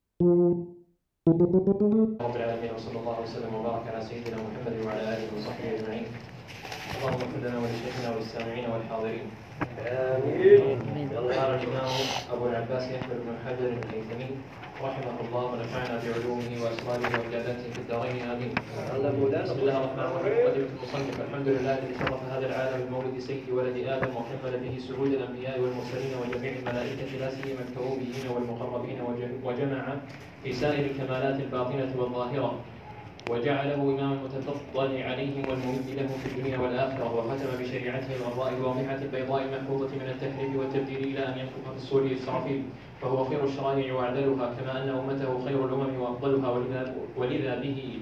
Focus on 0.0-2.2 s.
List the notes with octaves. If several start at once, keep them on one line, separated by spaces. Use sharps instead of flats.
F3
E3
F3
F#3
G3
G#3
A3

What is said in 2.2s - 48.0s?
رب العالمين وصلى الله وسلم وبارك على سيدنا محمد وعلى آله وصحبه أجمعين. اللهم اغفر لنا ولشيخنا وللسامعين والحاضرين. آمين. قال الامام أبو العباس احمد بن حجر الهيثمي. رحمه الله ونفعنا بعلومه واسراره وعباداته في الدارين. آمين. بسم الله الرحمن الرحيم. مقدمة المصنف. الحمد لله الذي شرف هذا العالم بمولد سيد ولد آدم وكمل به سعود الأنبياء والمرسلين وجميع الملائكة لا سيما الكروبيين والمقربين وج- وجمع في سائر الكمالات الباطنة والظاهرة. وجعله إماما المتفضل عليهم والممد لهم في الدنيا والآخرة وختم بشريعته الغراء الواضحة البيضاء المحفوظة من التحريف والتبديل إلى أن ينفخ في الصور إسرافيل فهو خير الشرائع وأعدلها كما أن أمته خير الأمم وأفضلها ولذا, ولذا به